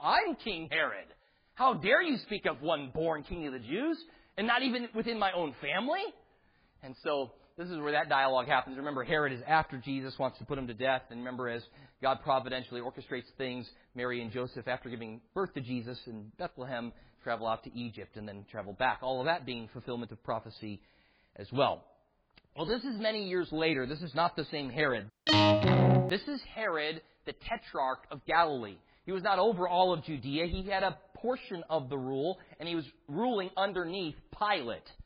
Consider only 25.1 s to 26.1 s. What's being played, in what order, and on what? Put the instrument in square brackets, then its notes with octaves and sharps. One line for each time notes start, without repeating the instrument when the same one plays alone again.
[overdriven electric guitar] G#2 D#5 [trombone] D#4
[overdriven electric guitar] C2 G2 [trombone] F#3